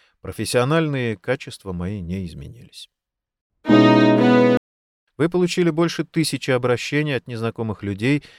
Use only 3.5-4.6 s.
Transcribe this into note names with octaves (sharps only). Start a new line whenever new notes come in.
B2 G#3 C#4 D#4 E4
B3